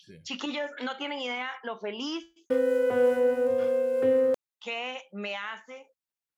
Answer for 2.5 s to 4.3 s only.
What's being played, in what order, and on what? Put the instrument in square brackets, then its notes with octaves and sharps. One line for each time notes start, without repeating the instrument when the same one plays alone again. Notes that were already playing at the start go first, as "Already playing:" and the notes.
Already playing: [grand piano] C4 [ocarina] B4
[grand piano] B3
[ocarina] C5
[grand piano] C4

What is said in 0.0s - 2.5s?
Chiquillos, no tienen idea lo feliz